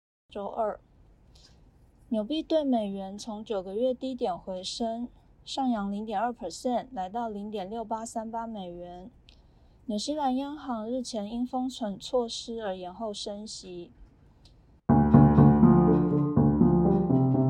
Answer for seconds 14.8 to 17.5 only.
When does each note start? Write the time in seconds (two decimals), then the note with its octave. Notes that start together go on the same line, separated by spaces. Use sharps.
14.89 D2
15.14 D2
15.38 D2
15.63 F3
15.87 D3
16.11 D3
16.37 D2
16.61 F3
16.85 G3
17.10 C3
17.34 C3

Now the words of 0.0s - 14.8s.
周二。纽币对美元从九个月低点回升，上扬零点二 percent，来到零点六八三八美元。纽西兰央行日前因封存措施而延后升息。